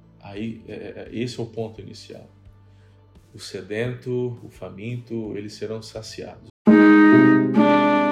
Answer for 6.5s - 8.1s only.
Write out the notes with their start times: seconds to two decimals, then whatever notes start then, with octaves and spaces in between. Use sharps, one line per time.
6.67 G#3 D#4
7.12 C3
7.56 G#3 D4